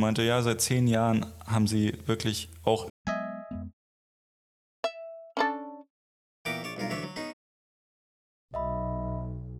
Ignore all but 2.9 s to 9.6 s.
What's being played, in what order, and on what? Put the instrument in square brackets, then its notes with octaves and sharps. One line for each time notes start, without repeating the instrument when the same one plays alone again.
[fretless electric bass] F#3 G#3 B3 [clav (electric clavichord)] D#5 E5 G#5
[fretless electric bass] F2 G#3 B3
[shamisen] E5
C#4 D4 A4
[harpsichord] A#2 E3 B3 A#4 G5 D6
A#1 C#5 D5
B1 G2 F4 A#4
D2 E3 D4 C#5 E5
F#3
B3 C#4 D#4 G#4
[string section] B1 [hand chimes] D#5 E5 B5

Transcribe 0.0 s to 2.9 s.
meinte, ja, seit zehn Jahren haben sie wirklich auch